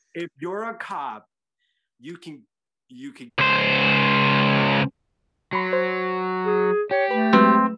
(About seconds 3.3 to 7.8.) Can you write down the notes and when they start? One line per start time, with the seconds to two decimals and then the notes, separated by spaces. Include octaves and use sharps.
3.39 C#2 C5
5.53 F#3 B5 C6 C#7
5.73 C5
6.46 G#4
6.91 G4 C#5
7.11 A3 B4
7.33 F#3 G#3 C4 B4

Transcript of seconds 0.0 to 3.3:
If you're a cop, you can you can